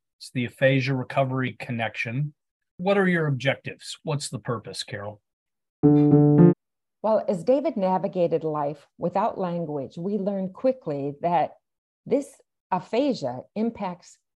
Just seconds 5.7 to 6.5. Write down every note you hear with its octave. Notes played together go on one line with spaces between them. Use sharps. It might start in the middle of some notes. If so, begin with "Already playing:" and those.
D3
D3
F3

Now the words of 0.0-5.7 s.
It's the aphasia recovery connection. What are your objectives? What's the purpose, Carol?